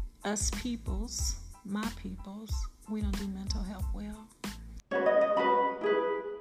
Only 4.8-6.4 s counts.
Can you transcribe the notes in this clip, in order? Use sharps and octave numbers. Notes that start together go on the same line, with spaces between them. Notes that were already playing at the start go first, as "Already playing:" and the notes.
C#4 F#4 B4 C#5
D#5
D#5
C#4 F#4 B4 B5
E4 G#4 B4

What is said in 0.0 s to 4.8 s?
us peoples, my peoples, we don't do mental health well.